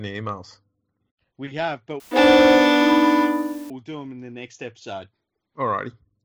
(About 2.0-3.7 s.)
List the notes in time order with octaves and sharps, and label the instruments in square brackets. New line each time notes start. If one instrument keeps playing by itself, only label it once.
[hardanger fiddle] B3 D4 [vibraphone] D#4 C5 F#5
[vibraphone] D#4 B5